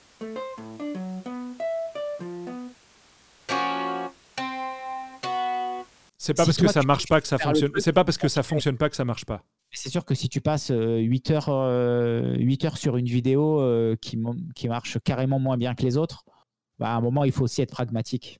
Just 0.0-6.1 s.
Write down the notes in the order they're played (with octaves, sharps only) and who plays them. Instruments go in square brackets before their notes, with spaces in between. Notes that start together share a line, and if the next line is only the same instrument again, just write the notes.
[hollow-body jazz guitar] A3
C5
A2
D4
F#3
B3
E5
D5
F3
B3
[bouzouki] F3 A#3 C#4 F#4
C4
B3 F#4